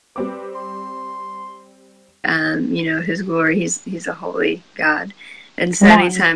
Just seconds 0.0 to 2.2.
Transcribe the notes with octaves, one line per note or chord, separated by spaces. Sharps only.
G3 C4 B4 D6
C6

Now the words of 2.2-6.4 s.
um, you know, His glory. He's He's a holy God. And so Come anytime